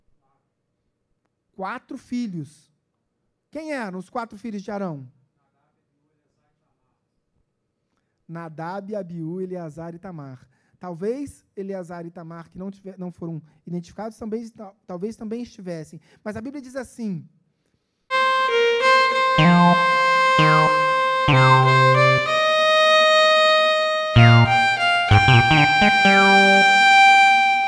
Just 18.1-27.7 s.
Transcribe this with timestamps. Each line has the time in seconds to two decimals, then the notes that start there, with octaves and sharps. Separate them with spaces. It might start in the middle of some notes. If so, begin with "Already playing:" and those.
Already playing: C5
18.50 A#4
18.82 C5
19.13 C5
19.38 D#3
19.45 F3
20.38 D#3
21.28 D3
21.33 C3 C5
21.65 C5
21.96 D5
22.28 D#5
24.16 A#2 F5
24.48 G5
24.79 F5
25.10 G#2 G5
25.28 C3
25.33 A#2
25.51 D#3
25.57 D3
25.81 G#3
26.05 G3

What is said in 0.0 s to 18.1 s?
Quatro filhos. Quem eram os quatro filhos de Arão? Nadab, Abiú, Eleazar e Tamar. Talvez Eleazar e Tamar, que não, tiver, não foram identificados, também, talvez também estivessem. Mas a Bíblia diz assim: